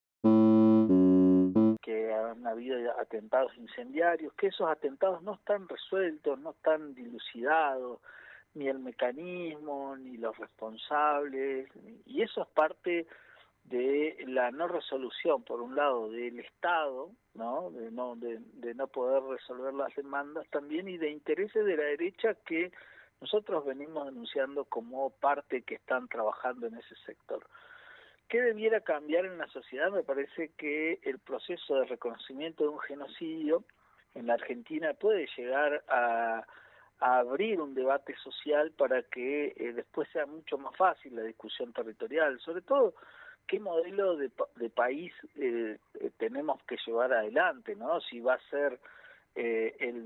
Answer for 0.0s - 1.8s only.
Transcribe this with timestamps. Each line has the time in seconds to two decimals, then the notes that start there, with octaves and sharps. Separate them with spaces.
0.24 A2
0.89 F#2
1.55 A2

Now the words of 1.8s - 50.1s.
que han habido atentados incendiarios, que esos atentados no están resueltos, no están dilucidados, ni el mecanismo, ni los responsables, y eso es parte de la no resolución, por un lado, del Estado, ¿no? De, no de, de no poder resolver las demandas también y de intereses de la derecha que nosotros venimos denunciando como parte que están trabajando en ese sector. ¿Qué debiera cambiar en la sociedad? Me parece que el proceso de reconocimiento de un genocidio en la Argentina puede llegar a, abrir un debate social para que eh, después sea mucho más fácil la discusión territorial, sobre todo qué modelo de, de país eh, tenemos que llevar adelante, ¿no? Si va a ser eh, el